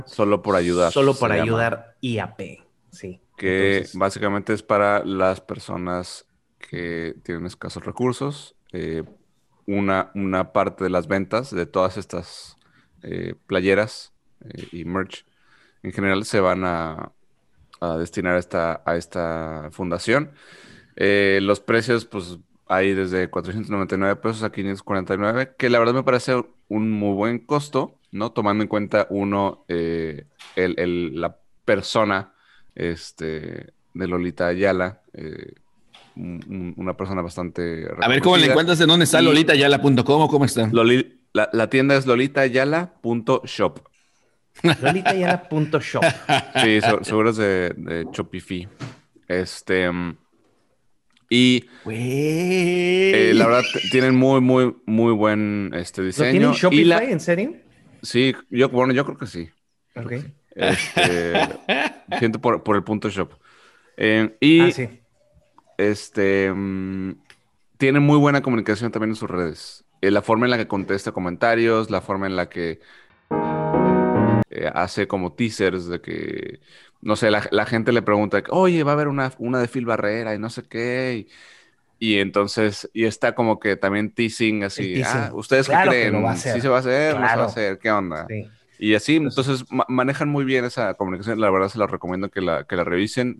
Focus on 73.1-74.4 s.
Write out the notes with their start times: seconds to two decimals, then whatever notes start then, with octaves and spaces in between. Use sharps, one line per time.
73.31 D#3 A#3 D#4 G#4
73.73 F#3 B3 D#4 F#4
74.15 A#2 G#3 D#4